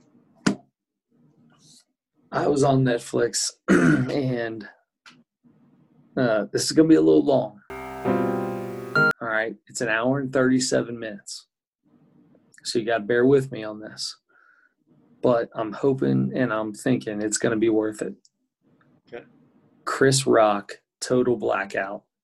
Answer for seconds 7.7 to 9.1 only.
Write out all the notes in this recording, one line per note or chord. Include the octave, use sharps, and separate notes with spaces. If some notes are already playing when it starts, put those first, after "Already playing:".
Already playing: C2 C3
B2 G3 C4 F4
D#3 G#3 F6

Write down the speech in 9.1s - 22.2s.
All right. It's an hour and 37 minutes. So you got to bear with me on this. But I'm hoping and I'm thinking it's going to be worth it. Okay. Chris Rock, Total Blackout,